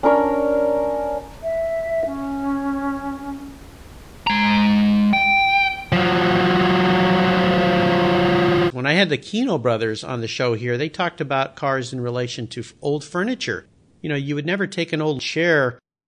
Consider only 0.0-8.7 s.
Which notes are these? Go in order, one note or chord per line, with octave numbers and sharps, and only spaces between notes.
C#4 D4 A#4 C#5
E5
C#4
G#3 A#5
G5
F3 F#3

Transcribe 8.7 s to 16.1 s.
When I had the Keno brothers on the show here, they talked about cars in relation to old furniture. You know, you would never take an old chair